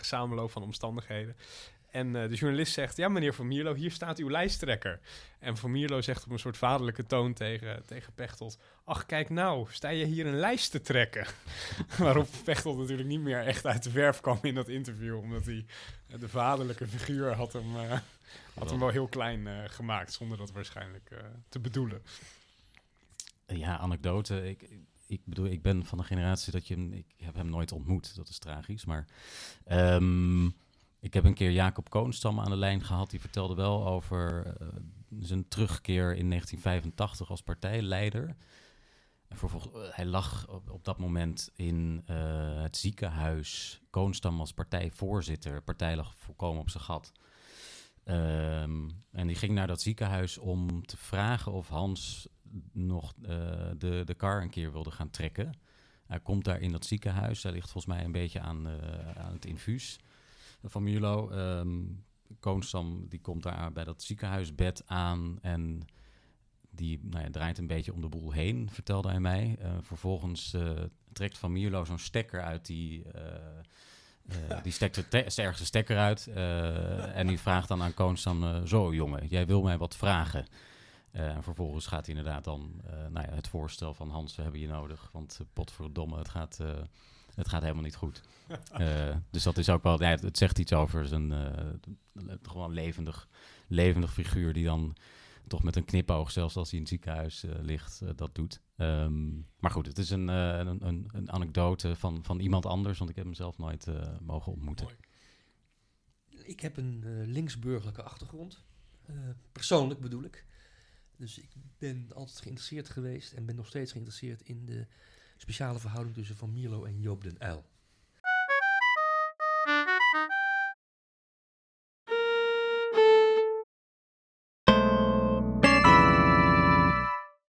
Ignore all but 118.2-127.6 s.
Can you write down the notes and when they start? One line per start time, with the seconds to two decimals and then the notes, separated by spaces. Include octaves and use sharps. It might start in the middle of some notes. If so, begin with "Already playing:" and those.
118.26 F#5
118.49 C#5
118.61 G5
118.81 B5
118.96 D#5
119.39 D#5
119.67 D4
119.87 F#4
120.00 B5
120.14 D#4
120.30 G5
122.08 A#4
122.93 A4
124.68 B1 G#3 A3 C5
125.64 C#4 C#5 D5 C7 E7
125.84 F2 C#3 E3 B5 E6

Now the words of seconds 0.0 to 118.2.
samenloop van omstandigheden. En uh, de journalist zegt: Ja, meneer Van Mierlo, hier staat uw lijsttrekker. En Van Mierlo zegt op een soort vaderlijke toon tegen, tegen Pechtold: Ach, kijk nou, sta je hier een lijst te trekken? Waarop Pechtold natuurlijk niet meer echt uit de verf kwam in dat interview, omdat hij de vaderlijke figuur had hem, uh, had hem wel heel klein gemaakt, zonder dat waarschijnlijk te bedoelen. Ja, anekdote. Ik, ik bedoel, ik ben van de generatie dat je hem, ik heb hem nooit ontmoet. Dat is tragisch. Maar um, ik heb een keer Jacob Koonstam aan de lijn gehad. Die vertelde wel over uh, zijn terugkeer in 1985 als partijleider. En uh, hij lag op, dat moment in uh, het ziekenhuis. Koonstam als partijvoorzitter. Partij lag volkomen op zijn gat. Um, en die ging naar dat ziekenhuis om te vragen of Hans nog de, de kar een keer wilde gaan trekken. Hij komt daar in dat ziekenhuis. Hij ligt volgens mij een beetje aan, aan het infuus van Mierlo. Um, Koonstam die komt daar bij dat ziekenhuisbed aan en die nou ja, draait een beetje om de boel heen, vertelde hij mij. Uh, vervolgens trekt Van Mierlo zo'n stekker uit die... Uh, die stekt de stekker uit en die vraagt dan aan Koonstam... Zo jongen, jij wil mij wat vragen. En vervolgens gaat hij inderdaad dan nou ja, het voorstel van Hans, we hebben je nodig. Want potverdomme, het gaat, het gaat helemaal niet goed. dus dat is ook wel, ja, het zegt iets over zijn gewoon levendig, levendig figuur die dan toch met een knipoog, zelfs als hij in het ziekenhuis ligt, dat doet. Um, maar goed, het is een, een, een, anekdote van, van iemand anders, want ik heb hem zelf nooit mogen ontmoeten. Ik heb een linksburgerlijke achtergrond. persoonlijk bedoel ik. Dus ik ben altijd geïnteresseerd geweest en ben nog steeds geïnteresseerd in de speciale verhouding tussen Van Mierlo en Joop den Uyl.